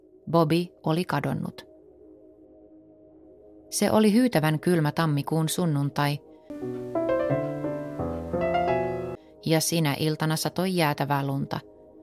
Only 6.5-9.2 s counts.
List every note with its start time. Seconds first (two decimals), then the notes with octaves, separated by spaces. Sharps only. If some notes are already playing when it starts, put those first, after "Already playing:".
Already playing: D4
6.61 B2
6.95 E4
7.09 C5
7.19 D5
7.30 D3 C5 E5
7.64 D4
7.99 E2
8.33 F3
8.41 E5
8.54 F5
8.67 B2 E5 G#5